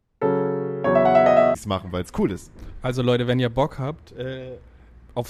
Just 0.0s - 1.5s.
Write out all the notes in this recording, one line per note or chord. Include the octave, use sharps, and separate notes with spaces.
C#3 F#3 C#4 A4
E2 C#3 F#3 C#5
E5
F#5
E5
D#5
E5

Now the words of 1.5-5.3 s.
es machen, weil es cool ist. Also Leute, wenn ihr Bock habt äh, auf